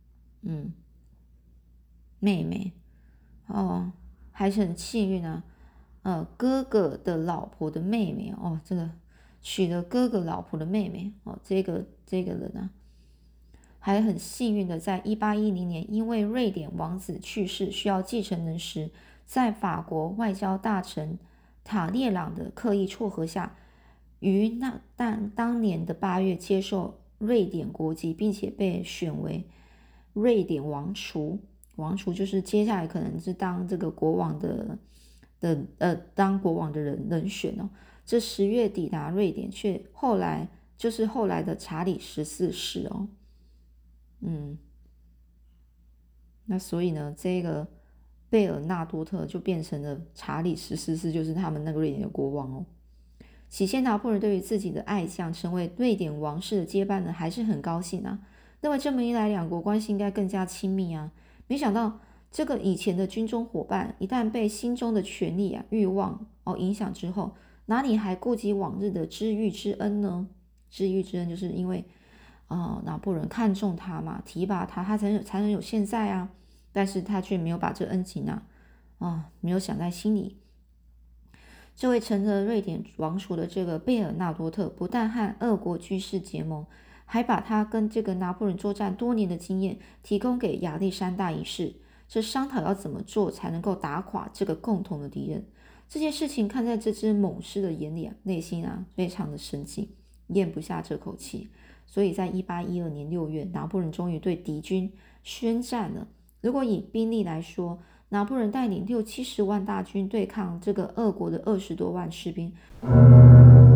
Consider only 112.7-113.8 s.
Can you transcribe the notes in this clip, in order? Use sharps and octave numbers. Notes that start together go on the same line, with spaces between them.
D#2 B2